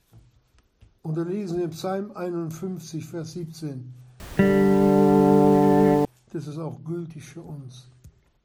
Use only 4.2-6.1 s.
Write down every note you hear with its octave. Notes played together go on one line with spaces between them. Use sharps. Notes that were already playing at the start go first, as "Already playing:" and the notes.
D3 G3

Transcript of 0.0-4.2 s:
Und wir lesen im Psalm 51, Vers 17,